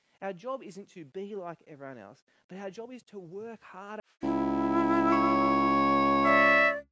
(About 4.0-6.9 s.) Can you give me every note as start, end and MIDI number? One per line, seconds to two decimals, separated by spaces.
4.23 6.82 37
4.23 5.72 64
5.12 6.72 73
6.25 6.77 74
6.25 6.70 76